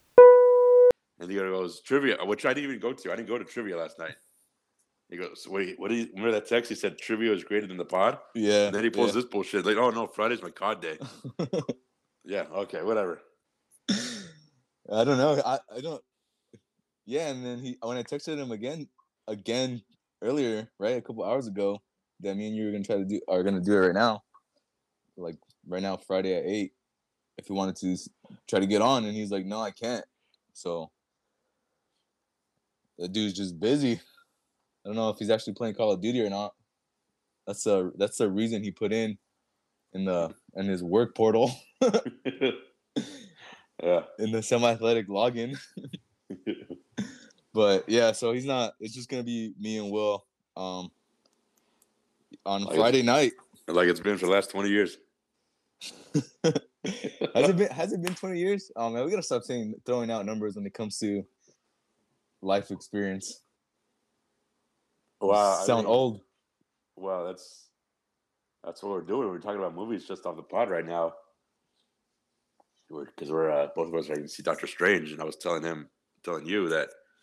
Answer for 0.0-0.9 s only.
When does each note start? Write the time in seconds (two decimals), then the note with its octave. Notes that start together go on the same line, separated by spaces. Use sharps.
0.18 B4